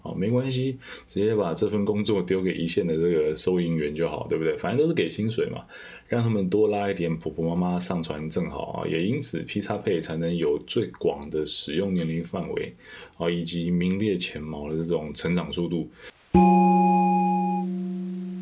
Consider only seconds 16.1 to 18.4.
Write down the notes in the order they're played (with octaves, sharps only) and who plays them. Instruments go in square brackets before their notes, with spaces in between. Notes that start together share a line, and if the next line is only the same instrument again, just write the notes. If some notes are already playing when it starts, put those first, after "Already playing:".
[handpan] F#3 F4 [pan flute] G#5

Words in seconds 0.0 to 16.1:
啊，没关系，直接把这份工作丢给一线的这个收银员就好，对不对？反正都是给薪水嘛。让他们多拉一点婆婆妈妈上传正好啊，也因此 P 叉配才能有最广的使用年龄范围 啊，以及名列前茅的这种成长速度